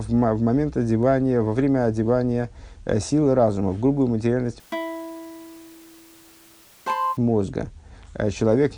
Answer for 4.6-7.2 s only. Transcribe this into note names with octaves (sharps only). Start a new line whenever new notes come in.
E4
C5 A5 B5 C6